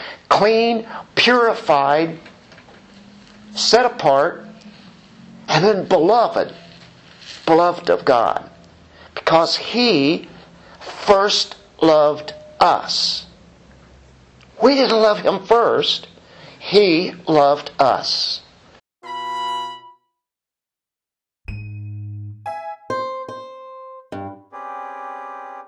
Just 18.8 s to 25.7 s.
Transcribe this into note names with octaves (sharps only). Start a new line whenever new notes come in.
B2 F4 B5
G#2 D#7
E5 G#5
C5
C5
G2
C4 C#4 G4 G#4 B4 D5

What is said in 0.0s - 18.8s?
clean, purified, set apart, and then beloved. Beloved of God. Because He first loved us. We didn't love Him first. He loved us.